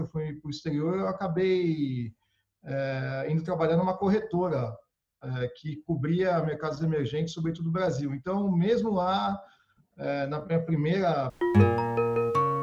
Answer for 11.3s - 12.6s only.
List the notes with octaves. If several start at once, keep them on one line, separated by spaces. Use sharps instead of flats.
F4
G#2
A#2 A#4
A#5
A#4
A#4
C#3 C#6